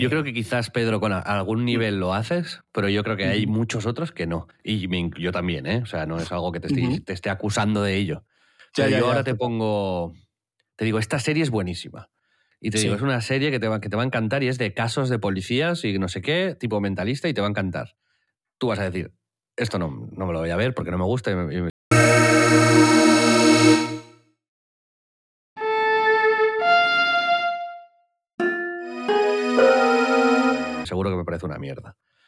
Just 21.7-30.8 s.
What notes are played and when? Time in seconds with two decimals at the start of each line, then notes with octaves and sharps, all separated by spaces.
21.91 A#2 D#4 E6 C#7
25.61 A4
26.62 F5
28.40 F4
28.77 B3 D#5 D#7
29.08 G#4
29.57 C4 A4 A#4 C5
30.40 D#2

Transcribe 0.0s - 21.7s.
yo creo que quizás, Pedro, con algún nivel lo haces, pero yo creo que hay muchos otros que no. Y yo también, ¿eh? O sea, no es algo que te esté, uh -huh. te esté acusando de ello. O sea, ya, ya, yo ahora te pongo. Te digo, esta serie es buenísima. Y te sí. digo, es una serie que te, va, que te va a encantar y es de casos de policías y no sé qué, tipo mentalista, y te va a encantar. Tú vas a decir, esto no, no me lo voy a ver porque no me gusta y, me, y